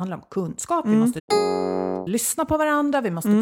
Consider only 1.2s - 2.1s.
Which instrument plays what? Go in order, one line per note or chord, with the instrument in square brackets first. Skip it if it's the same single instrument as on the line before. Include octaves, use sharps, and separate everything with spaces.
[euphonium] F#2 [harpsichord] G#4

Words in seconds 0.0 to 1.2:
handlar om kunskap, vi måste